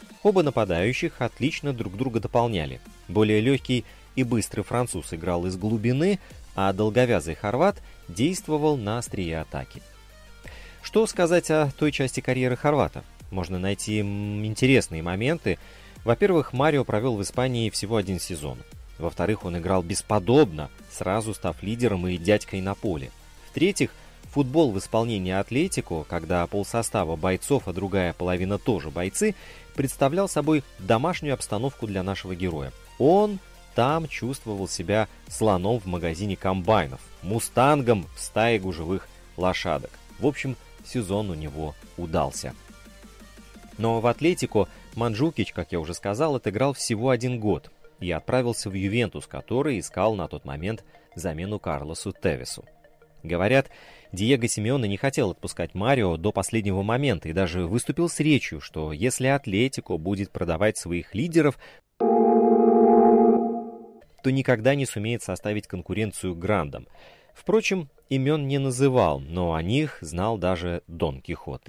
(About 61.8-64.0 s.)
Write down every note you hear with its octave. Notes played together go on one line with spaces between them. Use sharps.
A3 A#3 F4 G4 G#4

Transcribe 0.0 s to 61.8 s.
Оба нападающих отлично друг друга дополняли. Более легкий и быстрый француз играл из глубины, а долговязый хорват действовал на острие атаки. Что сказать о той части карьеры хорвата? Можно найти интересные моменты. Во-первых, Марио провел в Испании всего один сезон. Во-вторых, он играл бесподобно, сразу став лидером и дядькой на поле. В-третьих, футбол в исполнении Атлетико, когда полсостава бойцов, а другая половина тоже бойцы, представлял собой домашнюю обстановку для нашего героя. Он там чувствовал себя слоном в магазине комбайнов, мустангом в стае гужевых лошадок. В общем, сезон у него удался. Но в Атлетико Манджукич, как я уже сказал, отыграл всего один год и отправился в Ювентус, который искал на тот момент замену Карлосу Тевису. Говорят, Диего Симеоне не хотел отпускать Марио до последнего момента и даже выступил с речью, что если Атлетико будет продавать своих лидеров,